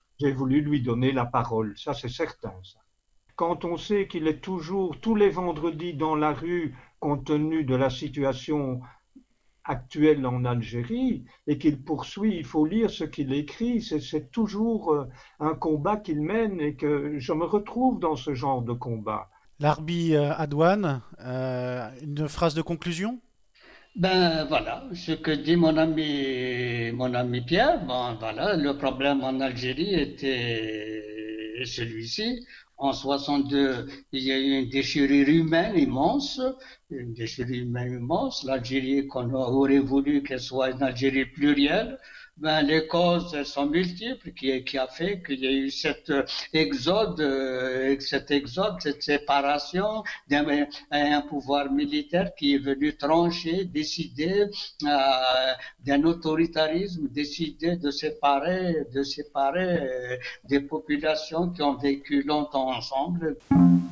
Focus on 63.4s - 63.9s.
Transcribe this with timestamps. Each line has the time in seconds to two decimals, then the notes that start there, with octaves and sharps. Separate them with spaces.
63.51 C#4
63.55 F3
63.59 C4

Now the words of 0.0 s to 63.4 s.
j'ai voulu lui donner la parole. Ça, c'est certain. Ça. Quand on sait qu'il est toujours tous les vendredis dans la rue, compte tenu de la situation actuel en Algérie et qu'il poursuit. Il faut lire ce qu'il écrit. C'est toujours euh, un combat qu'il mène et que je me retrouve dans ce genre de combat. Larbi euh, Adouane, euh, une phrase de conclusion? Ben voilà, ce que dit mon ami, mon ami Pierre, bon voilà, le problème en Algérie était celui-ci. En 62, il y a eu une déchirure humaine immense, une déchirure humaine immense. L'Algérie qu'on aurait voulu qu'elle soit une Algérie plurielle, ben, les causes sont multiples qui, qui a fait qu'il y a eu cet exode, euh, cet exode, cette séparation d'un un pouvoir militaire qui est venu trancher, décider euh, d'un autoritarisme, décider de séparer, de séparer euh, des populations qui ont vécu longtemps ensemble,